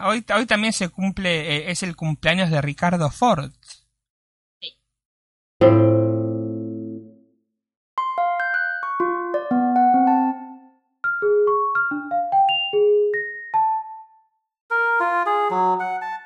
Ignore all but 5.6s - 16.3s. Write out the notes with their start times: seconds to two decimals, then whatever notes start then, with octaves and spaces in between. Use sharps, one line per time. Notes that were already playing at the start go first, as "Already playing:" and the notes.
5.61 A2 F3 C4 G5
7.98 C6
8.18 F5
8.40 G6
8.54 F#6
8.83 C#6
9.00 F4
9.34 D5
9.51 B3
9.76 F#5
9.94 C4
10.07 A5
11.04 F6
11.22 G#4
11.47 C#6
11.75 F6
11.91 D4
12.11 F5
12.32 G5
12.49 F7
12.73 G#4
13.14 A#6
13.54 A5
14.70 A#4
15.00 F4
15.26 G#4
15.51 F#3
15.80 F#5
16.02 A5